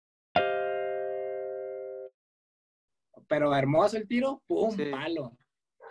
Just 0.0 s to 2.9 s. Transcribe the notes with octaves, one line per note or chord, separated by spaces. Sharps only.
G4 C5 D#5 F5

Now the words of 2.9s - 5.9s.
pero hermoso el tiro, pum, Sí. palo.